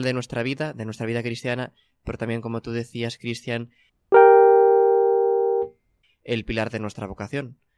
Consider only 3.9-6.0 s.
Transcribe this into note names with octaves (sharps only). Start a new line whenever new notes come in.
G4 A#4 G5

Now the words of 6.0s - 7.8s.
el pilar de nuestra vocación.